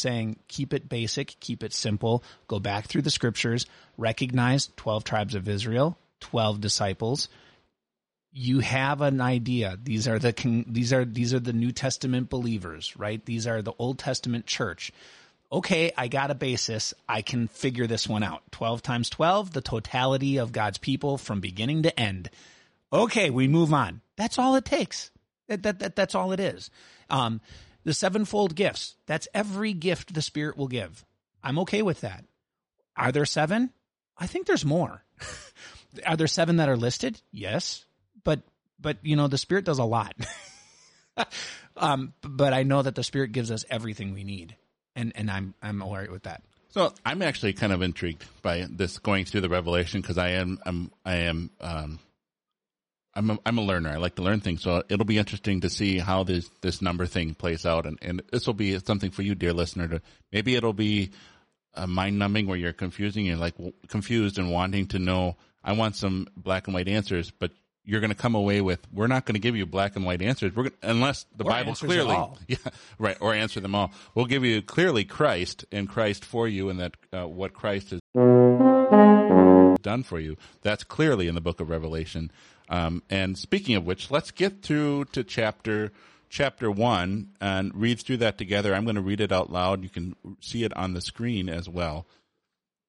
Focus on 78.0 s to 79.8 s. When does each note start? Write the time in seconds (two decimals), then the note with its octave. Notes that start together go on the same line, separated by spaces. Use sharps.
78.16 B2
78.59 C4
78.91 G#3
79.29 F#2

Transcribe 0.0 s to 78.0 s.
saying keep it basic, keep it simple, go back through the scriptures, recognize 12 tribes of Israel, 12 disciples. You have an idea. These are the, these are, these are the New Testament believers, right? These are the Old Testament church. Okay, I got a basis. I can figure this one out. 12 times 12, the totality of God's people from beginning to end. Okay, we move on. That's all it takes. That, that, that, that's all it is. Um, the sevenfold gifts. That's every gift the Spirit will give. I'm okay with that. Are there seven? I think there's more. are there seven that are listed? Yes. But, but, you know, the Spirit does a lot. um, but I know that the Spirit gives us everything we need. And, and I'm, I'm all right with that. So I'm actually kind of intrigued by this going through the revelation because I am, I'm, I am, um, I'm a, I'm a learner. I like to learn things. So it'll be interesting to see how this, this number thing plays out. And, and this will be something for you, dear listener, to maybe it'll be a mind numbing where you're confusing, you're like confused and wanting to know, I want some black and white answers, but you're going to come away with, we're not going to give you black and white answers. We're going unless the Or Bible clearly, yeah, right, or answer them all. We'll give you clearly Christ and Christ for you and that, uh, what Christ has